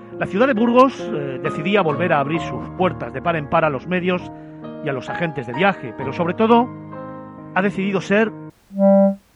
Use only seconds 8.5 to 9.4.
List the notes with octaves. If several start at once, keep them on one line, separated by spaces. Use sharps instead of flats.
G3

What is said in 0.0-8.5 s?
la ciudad de Burgos eh, decidía volver a abrir sus puertas de par en par a los medios y a los agentes de viaje, pero sobre todo ha decidido ser